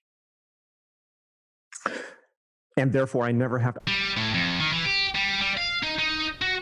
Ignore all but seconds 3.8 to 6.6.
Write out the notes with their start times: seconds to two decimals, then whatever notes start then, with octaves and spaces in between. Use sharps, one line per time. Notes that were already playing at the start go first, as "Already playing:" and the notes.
3.88 G3
4.17 A2
4.34 F2
4.60 D#3
4.73 E3
4.85 G4
5.15 G3
5.41 G3
5.57 F5
5.83 D#4
5.99 D#4
6.42 F#4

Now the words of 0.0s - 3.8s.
and therefore, I never have.